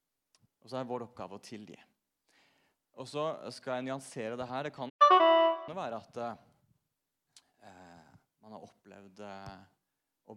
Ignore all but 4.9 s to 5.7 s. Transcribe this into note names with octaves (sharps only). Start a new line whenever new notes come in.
D5
F#4
E4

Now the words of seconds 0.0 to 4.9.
Og så er vår oppgave å tilgi. Og så skal jeg nyansere det her. Det kan